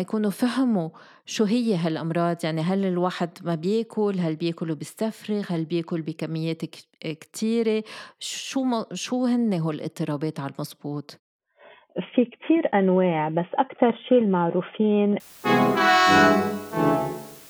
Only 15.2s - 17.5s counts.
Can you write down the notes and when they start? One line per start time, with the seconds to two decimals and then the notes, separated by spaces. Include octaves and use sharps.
15.44 C2 C3 E3 G#3 B3 F#4 G#4
15.76 E4 F#4
16.08 G2 E3 G#3
16.71 D2 C#3 E3 A3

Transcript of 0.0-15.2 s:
يكونوا فهموا شو هي هالأمراض. يعني هل الواحد ما بيأكل؟ هل بياكل وبيستفرغ هل بيأكل بكميات كتيرة؟ شو شو هن هول الاضطرابات على المضبوط؟ في كتير أنواع بس أكثر شيء المعروفين